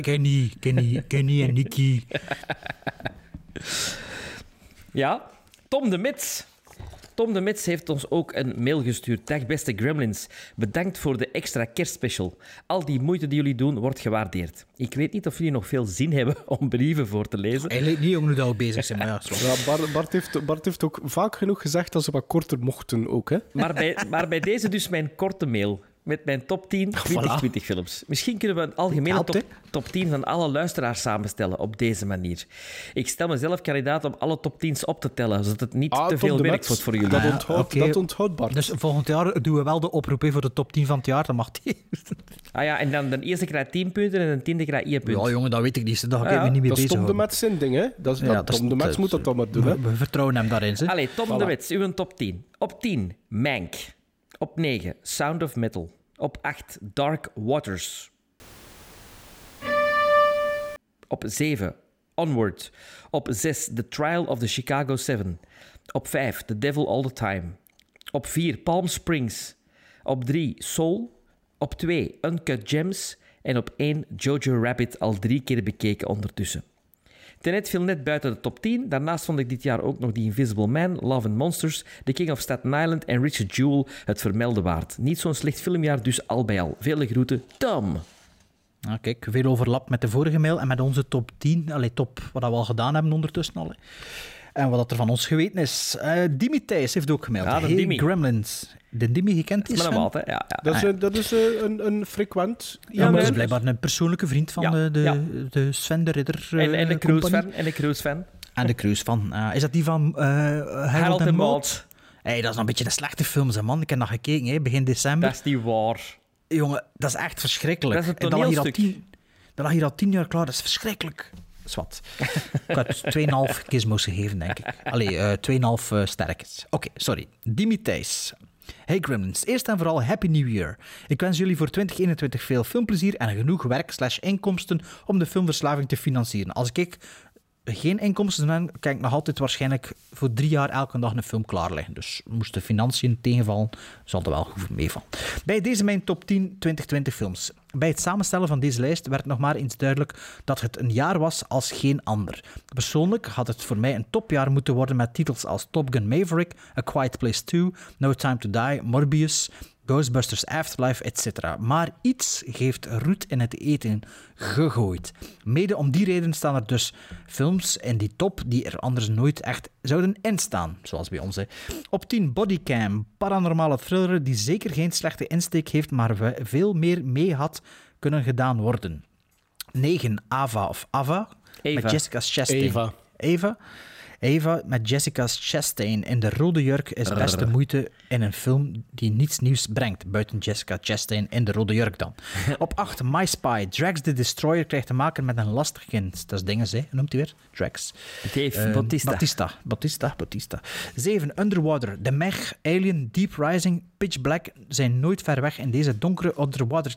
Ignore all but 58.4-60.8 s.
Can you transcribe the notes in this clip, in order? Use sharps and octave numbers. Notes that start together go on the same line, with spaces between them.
D5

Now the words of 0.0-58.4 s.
Kenny, Kenny, Kenny en Nicky. Ja, Tom de Mits. Tom de Mits heeft ons ook een mail gestuurd. Dag beste Gremlins, bedankt voor de extra kerstspecial. Al die moeite die jullie doen, wordt gewaardeerd. Ik weet niet of jullie nog veel zin hebben om brieven voor te lezen. Hij lijkt niet jong nu dat we bezig zijn, maar ja. Ja, Bart, Bart, heeft, Bart heeft ook vaak genoeg gezegd dat ze wat korter mochten ook, hè? Maar bij, maar bij deze dus mijn korte mail. Met mijn top 10 2020 films. Misschien kunnen we een algemene top, top 10 van alle luisteraars samenstellen op deze manier. Ik stel mezelf kandidaat om alle top 10's op te tellen, zodat het niet Ah, te veel werk Mets. wordt voor jullie. Dat Ah, ja, onthoudt, dat onthoudt Bart. Dus volgend jaar doen we wel de oproep voor de top 10 van het jaar. Dan mag die. Ah ja, en dan de eerste krijgt 10 punten en de tiende krijgt 1 punt. Ja, jongen, dat weet ik niet. Daar ga ik Ja, me niet mee dat is bezig Tom de. Mets zijn ding, hè? Dat is, Ja, dat, dat is- Tom de Mets moet dat dan maar doen, hè? We, we vertrouwen hem daarin. Hè. Allee, Tom Voilà. de Wits, uw top 10. Op 10, Mank. Op 9, Sound of Metal. Op 8, Dark Waters.